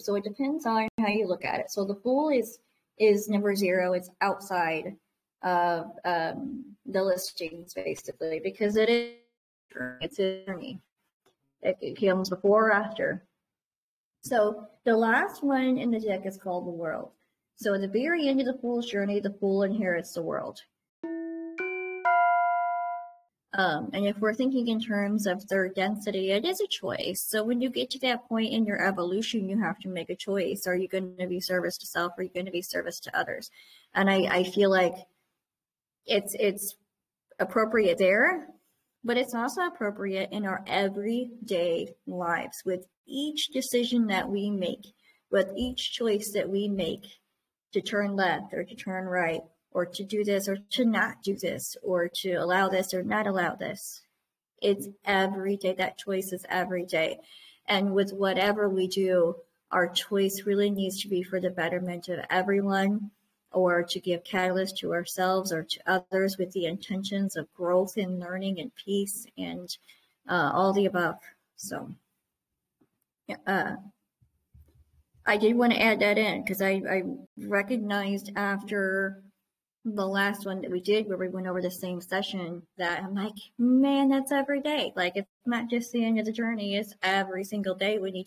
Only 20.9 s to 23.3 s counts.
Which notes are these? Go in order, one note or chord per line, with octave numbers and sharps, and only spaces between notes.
E4
F#4 F#6 D7
F5 B5 F6 F#6 C7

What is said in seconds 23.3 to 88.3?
Um, and if we're thinking in terms of third density, it is a choice. So when you get to that point in your evolution, you have to make a choice. Are you going to be service to self? Are you going to be service to others? And I, I feel like it's it's appropriate there, but it's also appropriate in our everyday lives with each decision that we make with each choice that we make to turn left or to turn right or to do this or to not do this or to allow this or not allow this. It's every day. That choice is every day. And with whatever we do, our choice really needs to be for the betterment of everyone or to give catalyst to ourselves or to others with the intentions of growth and learning and peace and uh, all the above. So, uh, I did want to add that in because I, I recognized after the last one that we did where we went over the same session that I'm like, man, that's every day. Like it's not just the end of the journey, it's every single day we need